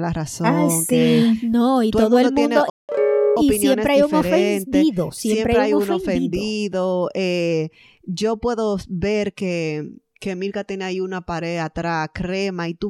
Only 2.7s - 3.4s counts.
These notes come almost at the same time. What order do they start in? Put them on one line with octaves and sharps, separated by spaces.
D5 A#4 C#5 G#4